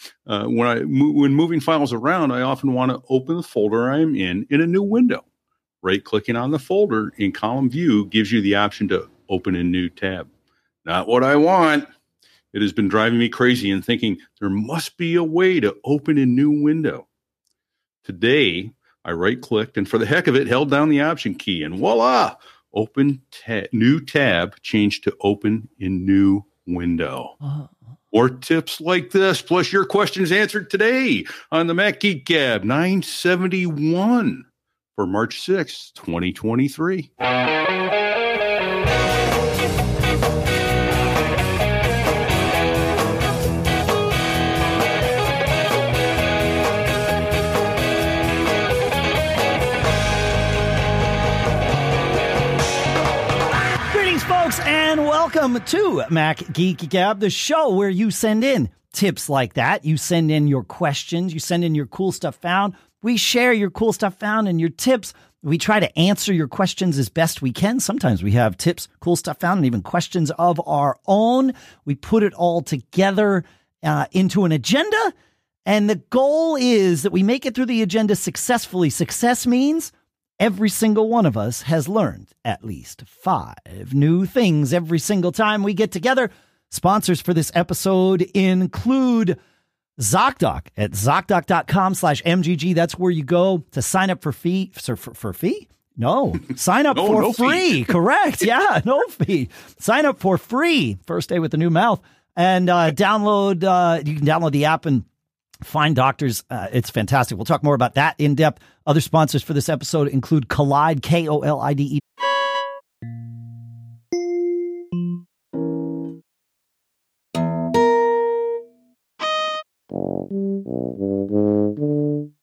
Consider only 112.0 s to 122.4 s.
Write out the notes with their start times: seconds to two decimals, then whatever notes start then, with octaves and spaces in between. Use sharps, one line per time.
112.19 C#5 B5
113.02 A#2
114.12 F4
114.92 F3
115.53 E3 C#4 A#4
117.35 E2
117.74 A#4
119.21 D#5
119.91 F#1
120.30 G3
120.66 B1
120.97 G2
121.30 G#2
121.78 D3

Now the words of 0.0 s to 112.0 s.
Uh, when I when moving files around, I often want to open the folder I'm in in a new window. Right clicking on the folder in column view gives you the option to open a new tab. Not what I want. It has been driving me crazy and thinking there must be a way to open a new window. Today, I right clicked and for the heck of it, held down the option key and voila, open ta- new tab changed to open in new window. Uh-huh. More tips like this, plus your questions answered today on the Mac Geek Gab 971 for March 6th, 2023. Welcome to Mac Geek Gab, the show where you send in tips like that. You send in your questions, you send in your cool stuff found. We share your cool stuff found and your tips. We try to answer your questions as best we can. Sometimes we have tips, cool stuff found, and even questions of our own. We put it all together uh, into an agenda. And the goal is that we make it through the agenda successfully. Success means Every single one of us has learned at least five new things every single time we get together. Sponsors for this episode include ZocDoc at ZocDoc.com slash MGG. That's where you go to sign up for fee. For, for, for fee? No, sign up no, for no free. Correct. Yeah, no fee. Sign up for free. First day with the new mouth. And uh, download, uh, you can download the app and find doctors. Uh, it's fantastic. We'll talk more about that in depth other sponsors for this episode include Kolide, K-O-L-I-D-E